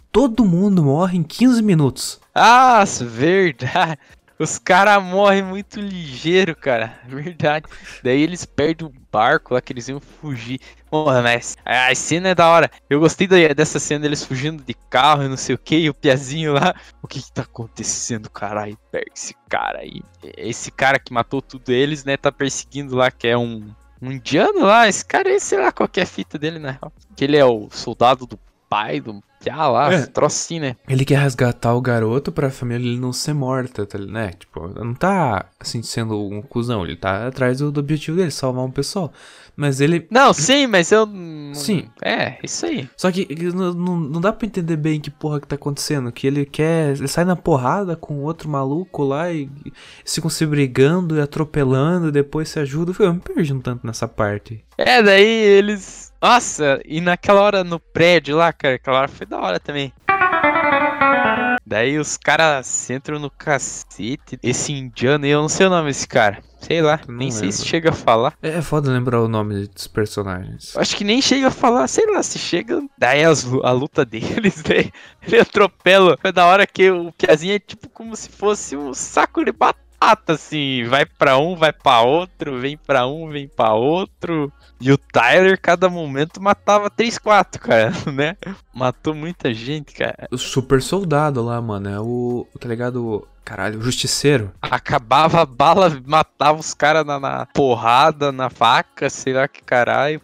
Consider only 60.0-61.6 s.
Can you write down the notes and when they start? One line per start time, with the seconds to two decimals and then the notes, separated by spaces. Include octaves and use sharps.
60.09 G4
60.21 F#4
60.33 E4
60.44 D4
60.55 E4
60.64 D4
60.72 C#4
60.80 D4
61.01 C#4
61.13 B3
61.25 A3
61.37 B3